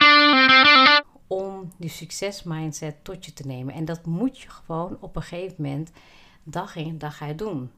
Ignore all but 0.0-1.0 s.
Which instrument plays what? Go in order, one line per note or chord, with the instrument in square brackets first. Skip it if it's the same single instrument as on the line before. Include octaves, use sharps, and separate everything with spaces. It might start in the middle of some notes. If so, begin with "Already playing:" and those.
[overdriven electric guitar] D4
C4
C4
D4
C4
D4